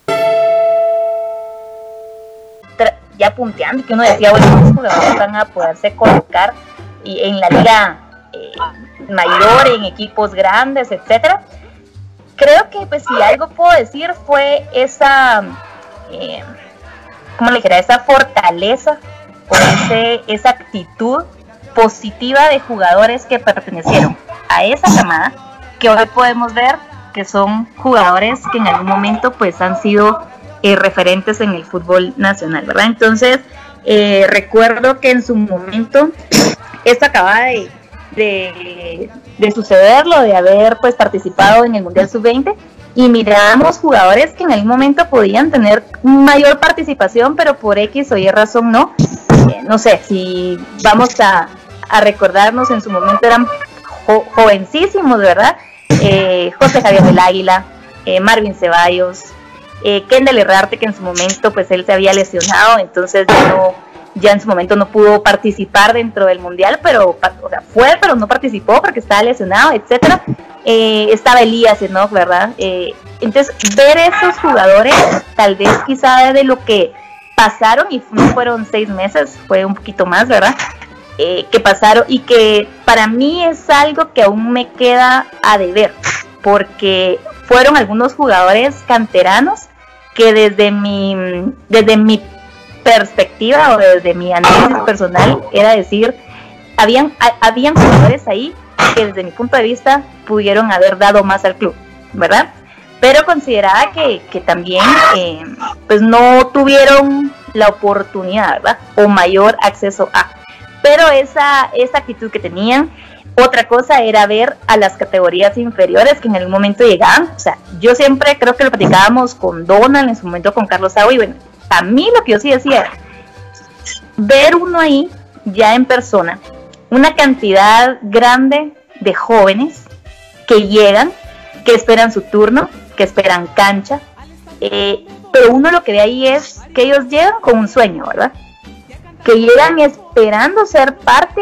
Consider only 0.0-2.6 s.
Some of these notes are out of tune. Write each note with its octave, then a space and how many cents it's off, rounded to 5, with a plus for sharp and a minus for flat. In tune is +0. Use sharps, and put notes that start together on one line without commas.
A4 +0 E5 +25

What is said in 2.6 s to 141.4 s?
ya punteando, que uno decía, bueno, estos jugadores van a poderse colocar y en la liga eh, mayor, en equipos grandes, etcétera. Creo que pues si algo puedo decir fue esa eh, como le dijera, esa fortaleza o esa actitud positiva de jugadores que pertenecieron a esa camada, que hoy podemos ver que son jugadores que en algún momento pues han sido eh, referentes en el fútbol nacional, ¿verdad? Entonces, eh, recuerdo que en su momento esto acaba de, de, de suceder, lo de haber pues participado en el Mundial Sub-20 y miramos jugadores que en algún momento podían tener mayor participación, pero por X o Y razón no. Eh, no sé, si vamos a, recordarnos, en su momento eran jovencísimos, ¿verdad? Eh, José Javier del Águila, eh, Marvin Ceballos, Kendall Herrarte, que en su momento pues él se había lesionado, entonces no, ya en su momento no pudo participar dentro del mundial, pero fue, pero no participó porque estaba lesionado, etcétera. Eh, estaba Elías Enoch, ¿verdad? Eh, entonces, ver esos jugadores, tal vez quizá de lo que pasaron, y no fueron seis meses, fue un poquito más, ¿verdad? Eh, que pasaron y que para mí es algo que aún me queda a deber, porque fueron algunos jugadores canteranos que desde mi, desde mi perspectiva o desde mi análisis personal era decir, habían, habían jugadores ahí que desde mi punto de vista pudieron haber dado más al club, ¿verdad? Pero consideraba que, que también eh, pues no tuvieron la oportunidad, ¿verdad? O mayor acceso a. Pero esa, esa actitud que tenían, otra cosa era ver a las categorías inferiores que en algún momento llegaban. O sea, yo siempre creo que lo platicábamos con Donald, en su momento con Carlos Agua, y bueno, a mí lo que yo sí decía era ver uno ahí ya en persona, una cantidad grande de jóvenes que llegan, que esperan su turno, que esperan cancha, eh, pero uno lo que ve ahí es que ellos llegan con un sueño, ¿verdad? Que llegan esperando ser parte